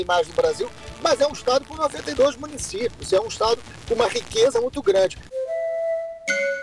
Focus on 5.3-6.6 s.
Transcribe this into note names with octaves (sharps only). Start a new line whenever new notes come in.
C5
E5
C#5 F#6 C7 C#7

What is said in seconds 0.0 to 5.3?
imagem do Brasil, mas é um estado com 92 municípios, é um estado com uma riqueza muito grande.